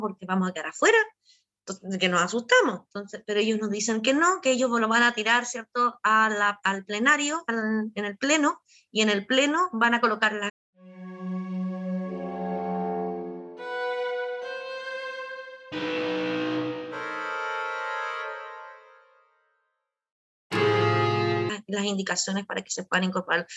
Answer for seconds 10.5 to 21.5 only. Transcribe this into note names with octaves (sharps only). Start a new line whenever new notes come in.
F#3 C#5
F2
B4 F#5
C5
D#4 B4
A4 A#4 C5 C#5 D#5 B5
A2 C3 F3 G#4